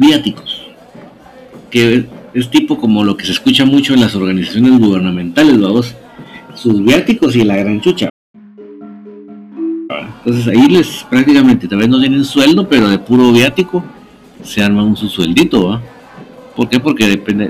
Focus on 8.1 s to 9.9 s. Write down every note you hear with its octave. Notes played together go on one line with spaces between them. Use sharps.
G#3
D4 G#4
G#3
D4 G#4
G#3
C#4 E4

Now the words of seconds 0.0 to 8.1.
viáticos, que es tipo como lo que se escucha mucho en las organizaciones gubernamentales, vamos, sus viáticos y la gran chucha,